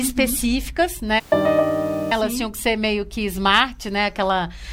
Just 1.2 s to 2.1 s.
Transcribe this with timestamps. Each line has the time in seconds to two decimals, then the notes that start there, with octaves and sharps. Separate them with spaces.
1.32 G2 D#3 G3 D5
1.45 D#5
1.59 D5